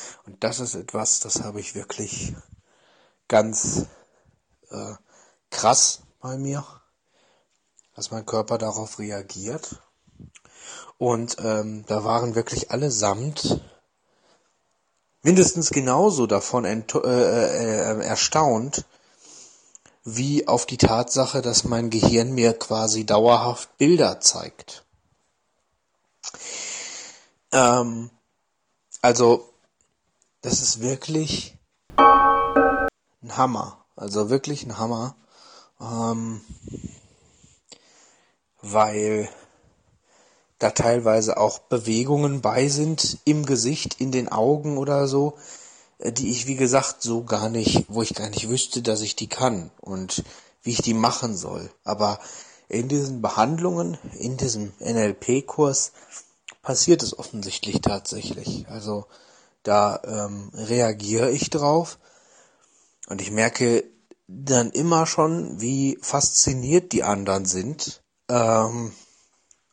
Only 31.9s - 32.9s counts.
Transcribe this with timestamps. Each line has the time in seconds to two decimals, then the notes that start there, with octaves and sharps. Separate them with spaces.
31.98 C#4 A#4 C#5 G#5 C#6
32.56 C#4 A#4 C#5